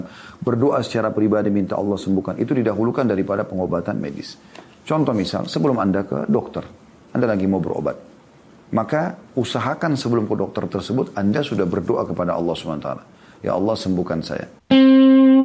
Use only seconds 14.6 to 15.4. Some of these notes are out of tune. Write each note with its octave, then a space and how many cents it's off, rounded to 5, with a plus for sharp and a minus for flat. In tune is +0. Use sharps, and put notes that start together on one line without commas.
C4 +25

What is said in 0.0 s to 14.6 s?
berdoa secara pribadi minta Allah sembuhkan. Itu didahulukan daripada pengobatan medis. Contoh misal, sebelum Anda ke dokter, Anda lagi mau berobat. Maka usahakan sebelum ke dokter tersebut, Anda sudah berdoa kepada Allah SWT. Ya Allah sembuhkan saya.